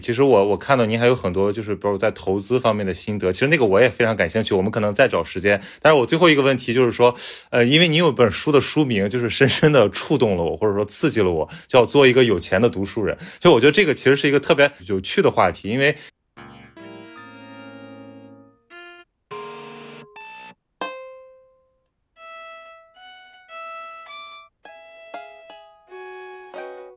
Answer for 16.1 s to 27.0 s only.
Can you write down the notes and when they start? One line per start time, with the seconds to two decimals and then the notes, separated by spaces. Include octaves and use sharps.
16.37 C#2 A#2
16.77 A2 F3 G3 A#3 E4 A#4
17.16 A2 C4 C#4 D#6 A6
18.70 F4
19.31 D3 A#3 G#4 C6
20.16 B1 A5
20.81 C5
22.18 E5
22.97 F#5
23.50 E5
24.08 D6
24.65 E5 G#5
25.14 G#4 F5
25.50 G#4
25.89 F#4 G#5
26.54 C#4 F#4 B4 D#5 G5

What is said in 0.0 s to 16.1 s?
其实我我看到您还有很多就是比如在投资方面的心得，其实那个我也非常感兴趣。我们可能再找时间。但是我最后一个问题就是说，呃，因为您有本书的书名就是深深的触动了我，或者说刺激了我，叫做一个有钱的读书人。就我觉得这个其实是一个特别有趣的话题，因为